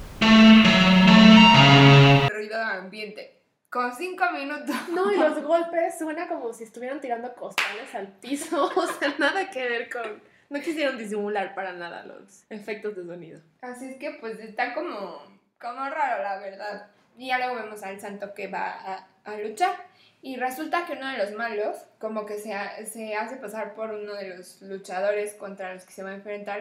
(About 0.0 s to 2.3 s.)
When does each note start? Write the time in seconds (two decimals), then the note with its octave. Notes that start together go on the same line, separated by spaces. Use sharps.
0.22 A3
0.65 F#3
1.07 A3
1.37 A#5
1.54 C#3